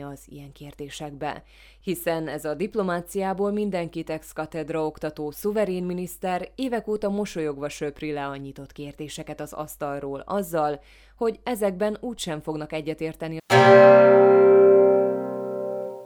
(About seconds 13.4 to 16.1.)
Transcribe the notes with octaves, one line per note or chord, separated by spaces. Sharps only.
C3 G3 A#3 C4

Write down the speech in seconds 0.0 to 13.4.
az ilyen kérdésekbe, hiszen ez a diplomáciából mindenkit ex katedra oktató szuverén miniszter évek óta mosolyogva söpri le a nyitott kérdéseket az asztalról azzal, hogy ezekben úgysem fognak egyetérteni